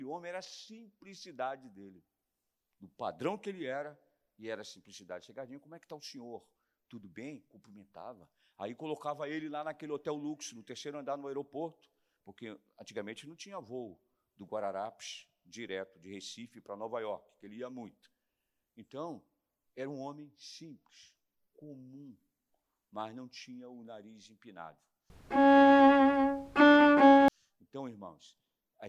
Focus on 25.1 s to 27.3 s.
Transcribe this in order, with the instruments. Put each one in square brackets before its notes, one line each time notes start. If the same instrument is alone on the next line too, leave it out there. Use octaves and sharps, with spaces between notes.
[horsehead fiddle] C#4
D4
C#4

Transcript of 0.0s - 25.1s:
homem era a simplicidade dele, do padrão que ele era, e era a simplicidade. Chegadinho, como é que está o senhor? Tudo bem? Cumprimentava. Aí colocava ele lá naquele hotel luxo, no terceiro andar no aeroporto, porque antigamente não tinha voo do Guararapes direto de Recife para Nova York, que ele ia muito. Então, era um homem simples, comum, mas não tinha o nariz empinado.